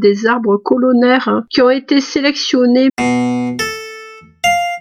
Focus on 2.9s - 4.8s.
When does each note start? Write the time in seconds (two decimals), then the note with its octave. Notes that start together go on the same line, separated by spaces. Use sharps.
2.98 B2
3.59 A4
4.44 F5